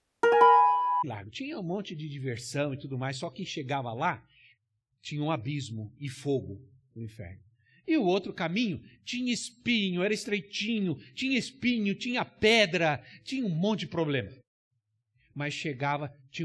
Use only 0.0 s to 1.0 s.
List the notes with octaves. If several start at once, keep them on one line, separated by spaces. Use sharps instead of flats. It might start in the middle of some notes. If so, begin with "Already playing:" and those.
A#4
G#5
B5